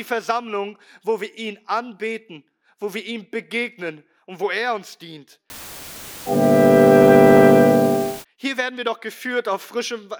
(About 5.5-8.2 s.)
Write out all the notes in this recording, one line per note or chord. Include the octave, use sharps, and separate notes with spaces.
G1 A#2 G4 B4 E5 G5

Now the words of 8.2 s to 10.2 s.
Hier werden wir doch geführt auf frischem,